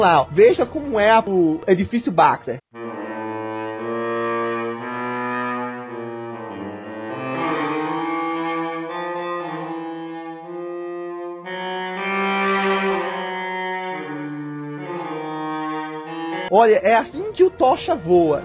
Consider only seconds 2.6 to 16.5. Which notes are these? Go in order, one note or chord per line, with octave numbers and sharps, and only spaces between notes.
A#2
A2
G#2
A2
A#2
B2
A#2
A2
G2
G#2
A2
C3
E3
D#3
D3
D#3
E3
F3
F3
E3
D#3
E3
F3
F#3
G3
F3
F#3
D#3
D3
F#3
F3
E3
D#3
E3
F#3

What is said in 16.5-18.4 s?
Olha, é assim que o Tocha voa.